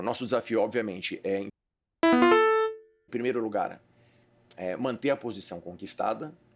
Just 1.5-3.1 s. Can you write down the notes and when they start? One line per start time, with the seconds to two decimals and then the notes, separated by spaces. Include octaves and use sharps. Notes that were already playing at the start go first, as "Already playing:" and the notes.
2.03 E4
2.13 B3
2.22 F4
2.31 A4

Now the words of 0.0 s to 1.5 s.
nosso desafio, obviamente, é, em